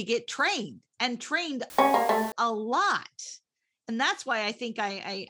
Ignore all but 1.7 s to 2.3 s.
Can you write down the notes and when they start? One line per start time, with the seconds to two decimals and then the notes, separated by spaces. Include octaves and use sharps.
1.78 C#4
1.94 A#3
2.09 A3